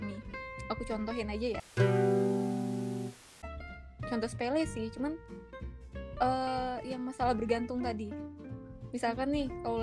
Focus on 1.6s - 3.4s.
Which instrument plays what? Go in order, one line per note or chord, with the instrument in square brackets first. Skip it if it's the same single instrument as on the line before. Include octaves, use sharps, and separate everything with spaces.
[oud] B2 G3